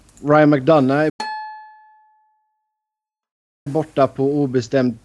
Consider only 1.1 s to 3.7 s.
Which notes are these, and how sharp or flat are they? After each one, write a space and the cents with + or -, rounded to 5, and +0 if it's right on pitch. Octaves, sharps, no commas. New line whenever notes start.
A5 -35